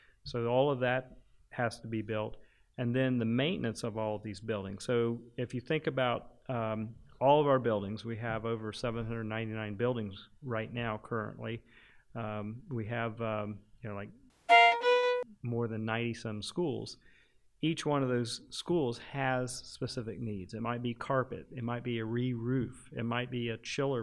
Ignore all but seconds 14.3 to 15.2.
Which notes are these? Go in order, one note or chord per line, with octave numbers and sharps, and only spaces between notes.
A#4 F5
B4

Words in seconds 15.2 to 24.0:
more than 90 some schools. Each one of those schools has specific needs. It might be carpet, it might be a re roof, it might be a chiller